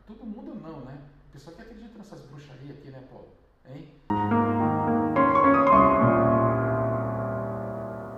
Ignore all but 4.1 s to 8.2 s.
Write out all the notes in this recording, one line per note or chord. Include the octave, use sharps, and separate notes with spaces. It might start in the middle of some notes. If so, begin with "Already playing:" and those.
Already playing: G#2 A#5
A#3
D#3
A#3
C#4 C6
C#6
C#4
D#6
C6
C2 C#6
A#2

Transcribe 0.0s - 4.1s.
Todo mundo não, né? O pessoal que acredita nessas bruxarias aqui, né, Paulo? Hein?